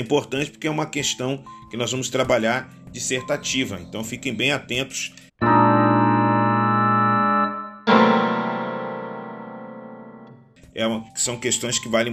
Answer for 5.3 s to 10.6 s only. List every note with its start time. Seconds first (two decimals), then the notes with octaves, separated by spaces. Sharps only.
5.42 A#2 G#3 D4 D#4 D5 E6
7.87 C3 E3 F#3 G3 A3 A#3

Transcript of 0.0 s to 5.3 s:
importante porque é uma questão que nós vamos trabalhar dissertativa. Então fiquem bem atentos